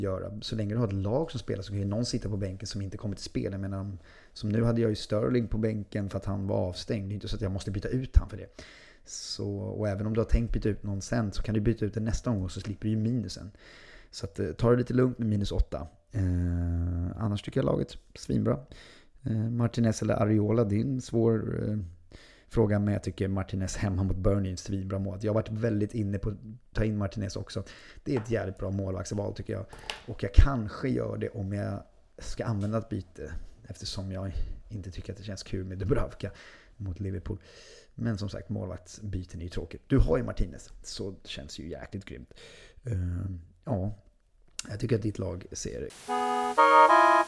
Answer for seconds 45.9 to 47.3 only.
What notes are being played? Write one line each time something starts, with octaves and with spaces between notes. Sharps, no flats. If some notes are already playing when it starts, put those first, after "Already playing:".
B3 G#4
D#4 A#4 C#5 D#5
E4 F4 D#5 G#5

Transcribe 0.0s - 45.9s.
göra. Så länge du har ett lag som spelar så kan ju någon sitta på bänken som inte kommer till spel. Jag menar, som nu hade jag ju Sterling på bänken för att han var avstängd. Det är inte så att jag måste byta ut han för det. Så, och även om du har tänkt byta ut någon sen så kan du byta ut den nästa gång så slipper du ju minusen. Så att, eh, ta det lite lugnt med minus åtta. Eh, annars tycker jag laget svinbra. Eh, Martinez eller Ariola, det är en svår eh, fråga. mig, jag tycker Martinez hemma mot Burnley är ett svinbra mål. Jag har varit väldigt inne på att ta in Martinez också. Det är ett jävligt bra målvaktsval tycker jag. Och jag kanske gör det om jag ska använda ett byte. Eftersom jag inte tycker att det känns kul med Dubravka mot Liverpool. Men som sagt, målvaktsbyten är ju tråkigt. Du har ju Martinez, så det känns ju jäkligt grymt. Uh, ja, jag tycker att ditt lag ser